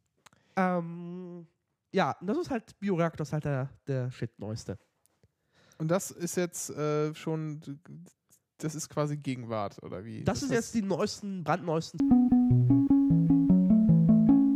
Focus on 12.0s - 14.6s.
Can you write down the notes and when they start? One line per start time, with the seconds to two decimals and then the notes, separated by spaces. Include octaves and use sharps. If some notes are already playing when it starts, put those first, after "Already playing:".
Already playing: C#4
12.11 B3
12.32 B3
12.50 B2
12.70 C#4
12.90 C#4
13.10 E3
13.30 C#4
13.49 F#3
13.70 A3
13.89 E3
14.09 A3
14.29 C#4